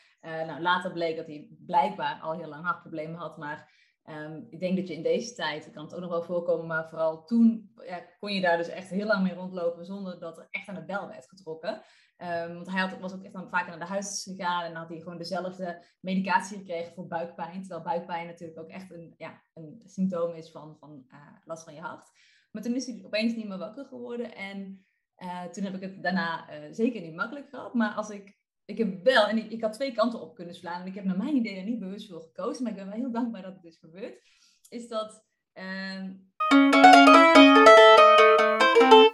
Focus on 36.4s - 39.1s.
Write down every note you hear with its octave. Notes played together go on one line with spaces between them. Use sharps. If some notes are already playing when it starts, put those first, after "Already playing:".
Already playing: D#5
C#4
C#4 E5
F#5
C#4 F5
D#5
E4 E5
C#4 D#5
A4
E5
A4
A3 D#5
A3
A3
E4 C5
A#4
C4
A4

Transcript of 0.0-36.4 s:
uh, nou, later bleek dat hij blijkbaar al heel lang hartproblemen had, maar um, ik denk dat je in deze tijd, kan het ook nog wel voorkomen, maar vooral toen ja, kon je daar dus echt heel lang mee rondlopen zonder dat er echt aan de bel werd getrokken. Um, want hij had, was ook echt dan vaker naar de huis gegaan en had hij gewoon dezelfde medicatie gekregen voor buikpijn. Terwijl buikpijn natuurlijk ook echt een, ja, een symptoom is van, van uh, last van je hart. Maar toen is hij opeens niet meer wakker geworden. En uh, toen heb ik het daarna uh, zeker niet makkelijk gehad. Maar als ik, ik heb wel, en ik, ik, had twee kanten op kunnen slaan. En ik heb naar mijn idee er niet bewust voor gekozen. Maar ik ben wel heel dankbaar dat het is gebeurd. Is dat, uh,